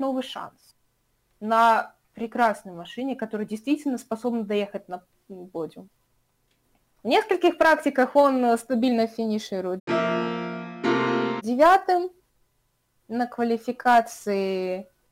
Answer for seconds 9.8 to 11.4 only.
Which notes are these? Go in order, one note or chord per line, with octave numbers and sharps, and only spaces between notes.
F3 A#3 E5
C3 A3 A#3 F4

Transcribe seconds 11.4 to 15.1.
девятым. На квалификации